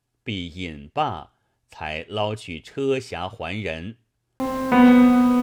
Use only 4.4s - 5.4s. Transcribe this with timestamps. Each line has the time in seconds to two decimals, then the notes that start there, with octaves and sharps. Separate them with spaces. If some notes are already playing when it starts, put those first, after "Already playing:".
Already playing: C4
4.72 B3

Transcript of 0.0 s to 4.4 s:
必饮罢，才捞取车匣还人。